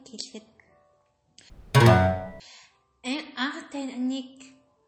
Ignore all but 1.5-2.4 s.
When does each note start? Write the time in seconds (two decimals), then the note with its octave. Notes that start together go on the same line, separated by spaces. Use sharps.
1.75 C#3
1.80 A#2
1.86 F#2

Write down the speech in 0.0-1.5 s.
хэлэхэд.